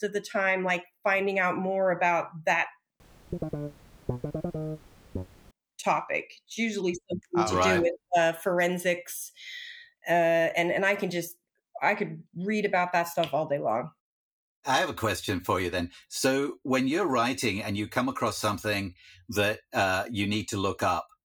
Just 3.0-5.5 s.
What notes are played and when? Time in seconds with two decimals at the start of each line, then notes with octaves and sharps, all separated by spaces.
3.32 F3
3.42 D#3
3.53 D3
4.09 B2
4.24 D3
4.34 D#3
4.44 F3
4.54 D#3
5.15 F#2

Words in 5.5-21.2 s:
topic it's usually something to right. do with uh, forensics uh, and and I can just I could read about that stuff all day long. I have a question for you then. So when you're writing and you come across something that uh, you need to look up,